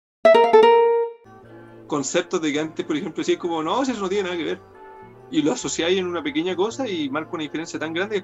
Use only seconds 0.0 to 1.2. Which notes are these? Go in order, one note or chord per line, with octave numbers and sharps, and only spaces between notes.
E5
A#4
F5
A4
A#4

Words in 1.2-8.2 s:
Conceptos de que antes, por ejemplo, decís como, no, si eso no tiene nada que ver. Y lo asociáis en una pequeña cosa y marca una diferencia tan grande que es